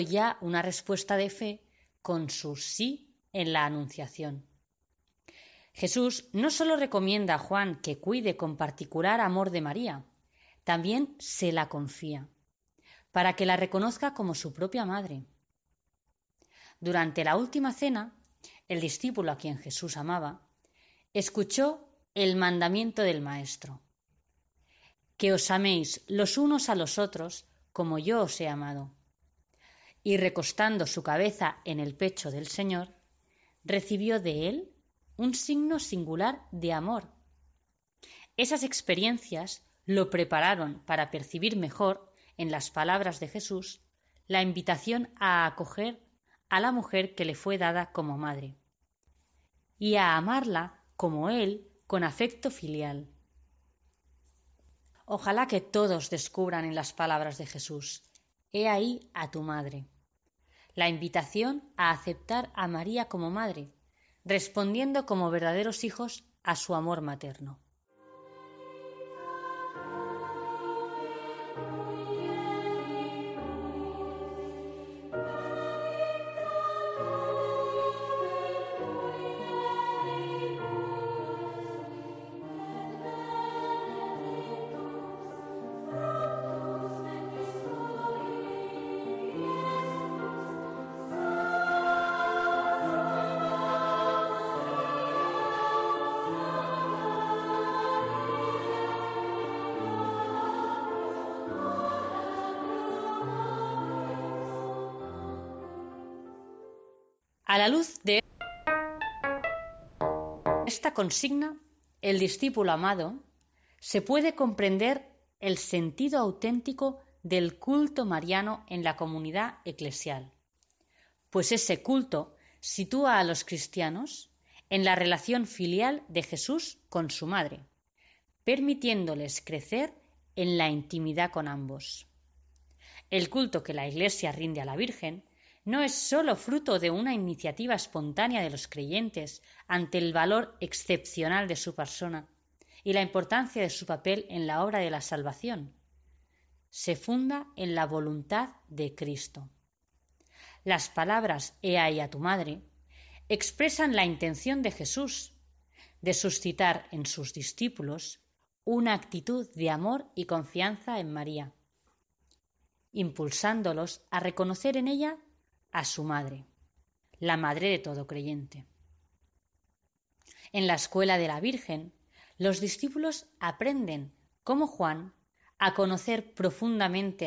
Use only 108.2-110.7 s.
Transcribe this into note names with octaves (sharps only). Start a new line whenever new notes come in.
F5
D#4
A5
C#4
E5
D#2
D#2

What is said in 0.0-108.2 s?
ya una respuesta de fe con su sí en la Anunciación. Jesús no sólo recomienda a Juan que cuide con particular amor de María, también se la confía, para que la reconozca como su propia madre durante la última cena, el discípulo a quien Jesús amaba, escuchó el mandamiento del Maestro. Que os améis los unos a los otros como yo os he amado. Y recostando su cabeza en el pecho del Señor, recibió de él un signo singular de amor. Esas experiencias lo prepararon para percibir mejor, en las palabras de Jesús, la invitación a acoger a la mujer que le fue dada como madre, y a amarla como él con afecto filial. Ojalá que todos descubran en las palabras de Jesús, He ahí a tu madre. La invitación a aceptar a María como madre, respondiendo como verdaderos hijos a su amor materno. De